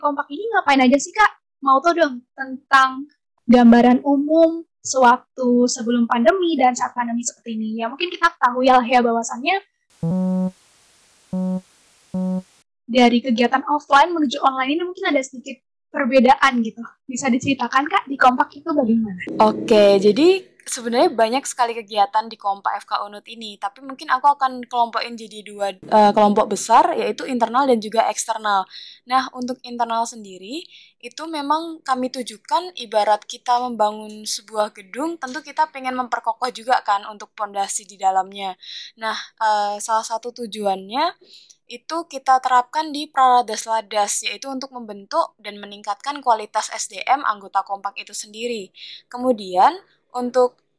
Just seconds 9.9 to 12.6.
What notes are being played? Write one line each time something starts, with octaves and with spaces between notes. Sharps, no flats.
E3
F#3
F#3
F#3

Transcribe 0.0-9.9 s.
Kompak ini ngapain aja sih Kak? Mau tau dong tentang gambaran umum sewaktu sebelum pandemi dan saat pandemi seperti ini. Ya mungkin kita tahu ya ya bahwasannya